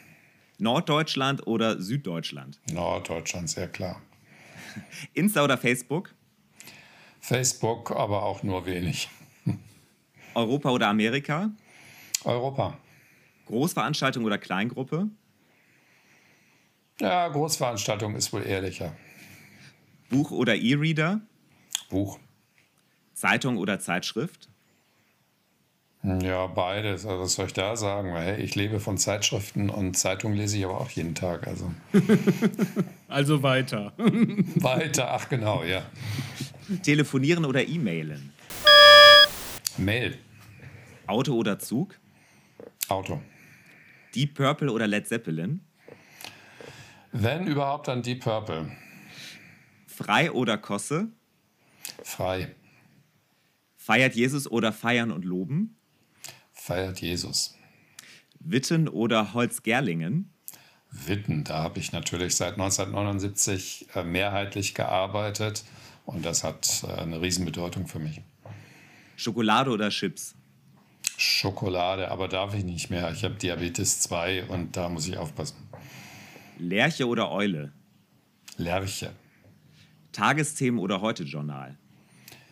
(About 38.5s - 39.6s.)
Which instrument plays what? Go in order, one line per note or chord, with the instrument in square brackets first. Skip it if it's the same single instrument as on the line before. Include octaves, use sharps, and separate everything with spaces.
[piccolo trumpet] D5 [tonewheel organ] G#6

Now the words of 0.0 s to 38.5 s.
Norddeutschland oder Süddeutschland? Norddeutschland, sehr klar. Insta oder Facebook? Facebook, aber auch nur wenig. Europa oder Amerika? Europa. Großveranstaltung oder Kleingruppe? Ja, Großveranstaltung ist wohl ehrlicher. Buch oder E-Reader? Buch. Zeitung oder Zeitschrift? Ja, beides. Also was soll ich da sagen? Weil, hey, ich lebe von Zeitschriften und Zeitungen lese ich aber auch jeden Tag. Also, also weiter. weiter, ach genau, ja. Telefonieren oder E-Mailen?